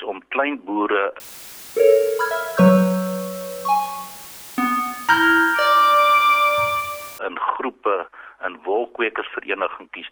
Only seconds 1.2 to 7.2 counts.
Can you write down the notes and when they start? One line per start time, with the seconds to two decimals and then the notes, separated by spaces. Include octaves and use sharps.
1.76 A4 A#4 C#5
2.19 B5 E6 F6 G#6
2.31 E5
2.57 F#3 B4 C#5 C#6 E6 G6
3.65 G#5 C#6
4.58 B3
5.09 E4 A#5 F6 G6
5.59 D5 D6